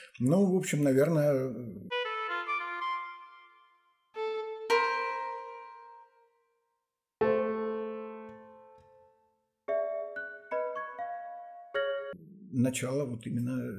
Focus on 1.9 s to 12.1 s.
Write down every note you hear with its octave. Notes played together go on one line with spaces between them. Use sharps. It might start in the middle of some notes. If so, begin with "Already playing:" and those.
B4
A4
F4
D6
F4
C6
A4
A#4 C5 B5
A3 A4 C5
G#4 D5 E5
F#6
B4 D#5 B5 C#7
C#6 G#6
F5
G#4 C#5 F6 G#6 A#6 F#7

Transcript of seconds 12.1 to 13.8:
начало вот именно,